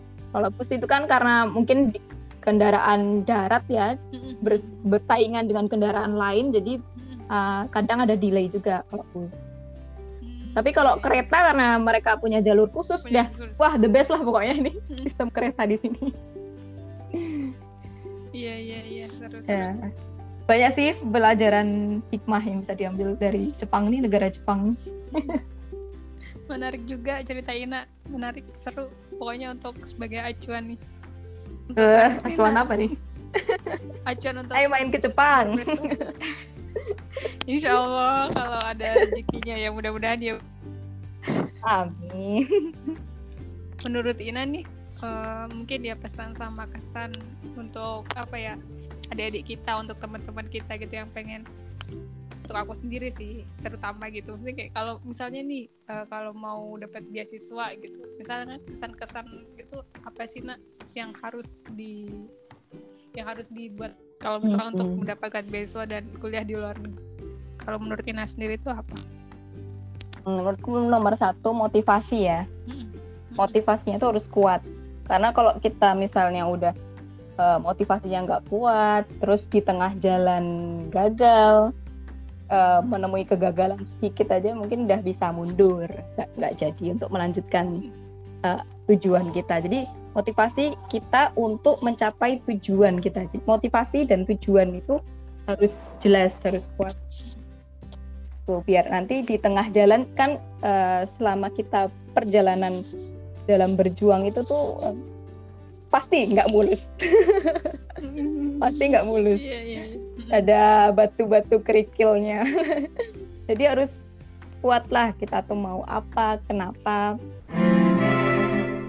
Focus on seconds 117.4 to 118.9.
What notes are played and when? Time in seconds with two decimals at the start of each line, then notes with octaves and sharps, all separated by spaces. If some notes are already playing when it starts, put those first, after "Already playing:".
117.50 E3 F#3 A3 C4 F4
117.96 C3 G#3 F4 D5 E5